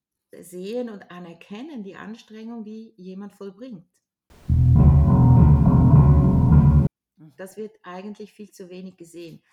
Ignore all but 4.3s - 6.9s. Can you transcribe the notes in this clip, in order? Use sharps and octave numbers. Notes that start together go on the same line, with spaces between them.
E1
D2 C#3 F#3
E1
D2 C#3 F#3
E1
D2 C#3 F#3
E1
D2 C#3 F#3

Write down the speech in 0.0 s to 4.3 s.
sehen und anerkennen, die Anstrengung, die jemand vollbringt.